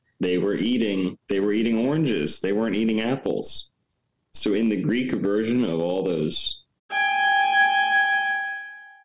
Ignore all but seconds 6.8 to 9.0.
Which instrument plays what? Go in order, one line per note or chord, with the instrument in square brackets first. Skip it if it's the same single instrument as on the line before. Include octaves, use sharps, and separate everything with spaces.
[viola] G5 G#5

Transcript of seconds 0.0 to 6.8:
they were eating they were eating oranges. They weren't eating apples. So in the Greek version of all those